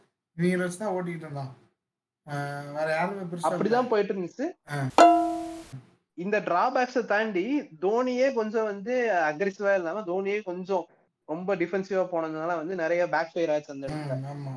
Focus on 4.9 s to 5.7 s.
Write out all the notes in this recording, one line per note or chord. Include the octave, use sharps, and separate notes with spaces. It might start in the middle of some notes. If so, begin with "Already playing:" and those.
E4 F5